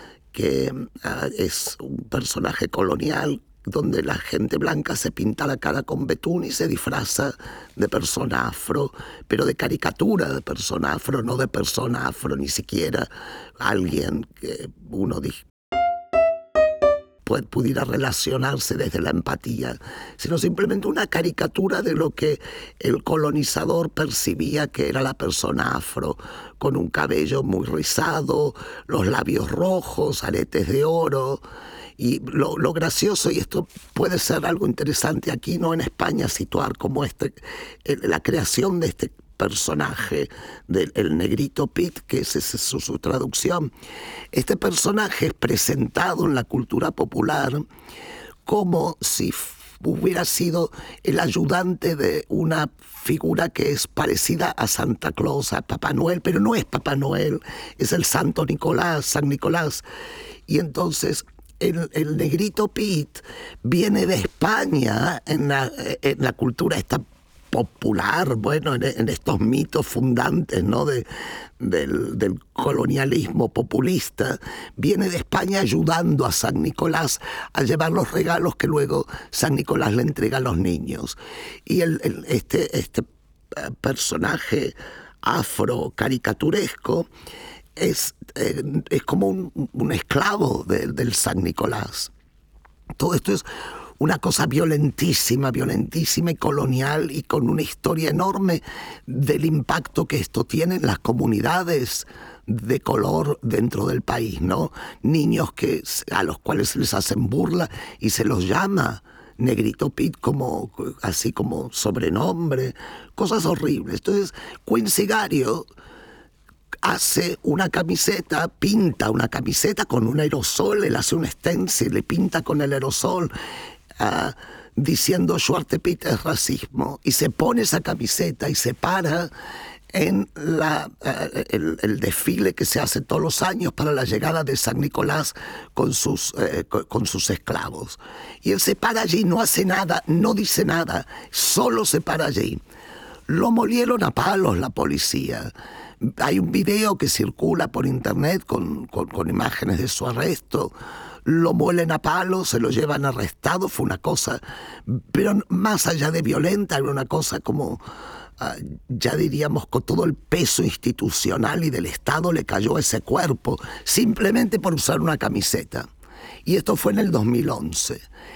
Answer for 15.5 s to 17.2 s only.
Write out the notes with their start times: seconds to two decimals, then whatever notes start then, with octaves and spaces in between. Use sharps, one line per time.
15.72 F5
16.13 E5
16.55 D#5
16.82 D5